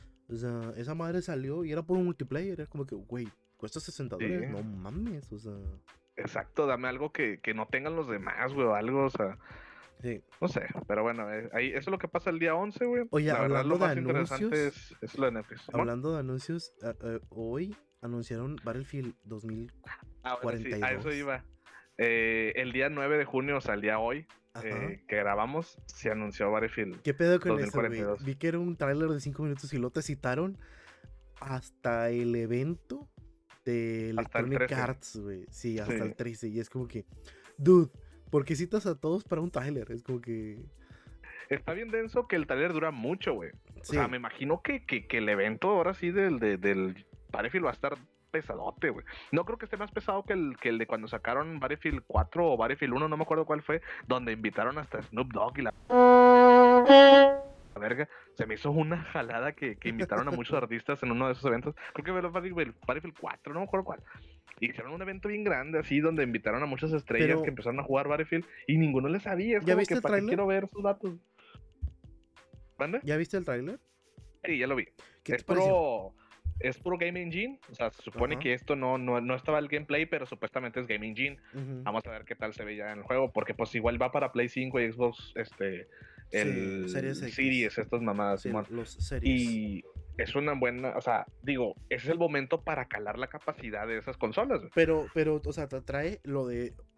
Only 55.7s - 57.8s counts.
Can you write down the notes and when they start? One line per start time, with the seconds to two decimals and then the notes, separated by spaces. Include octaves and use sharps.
55.92 B3
56.87 C#4